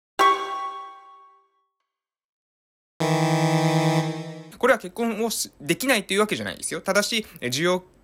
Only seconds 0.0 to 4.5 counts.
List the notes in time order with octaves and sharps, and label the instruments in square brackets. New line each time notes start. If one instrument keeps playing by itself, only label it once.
[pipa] G4 C#6
[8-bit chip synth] D#3 E3